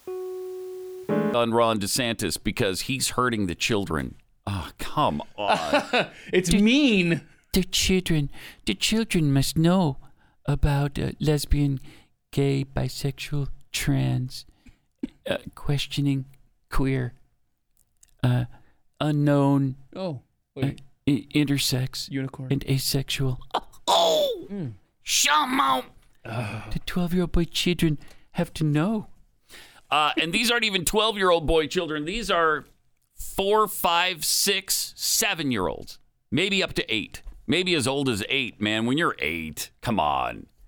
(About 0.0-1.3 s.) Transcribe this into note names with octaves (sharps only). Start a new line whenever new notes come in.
F#4
E3 G#3 A3 D4